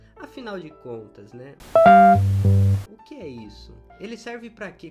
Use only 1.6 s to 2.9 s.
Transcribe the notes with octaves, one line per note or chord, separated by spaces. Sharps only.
E5
G3 F5
G2
G2